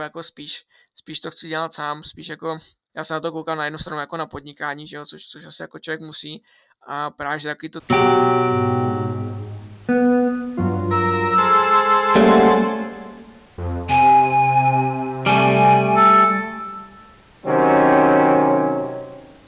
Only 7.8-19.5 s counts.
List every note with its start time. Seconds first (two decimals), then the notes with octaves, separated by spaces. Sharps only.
7.90 B2 F#3 G4 G5
8.45 G#2
9.89 B3
10.57 G2 F#3 F4
10.91 A#4 E6
11.38 G#3 A4 C5 F6
12.15 G3 A3 A#3 C#4 F#5
13.58 F2
13.89 C3 G#5
15.26 G3 A3 G#5
15.96 A4
17.46 C3 D#3 F#3 C4 C#4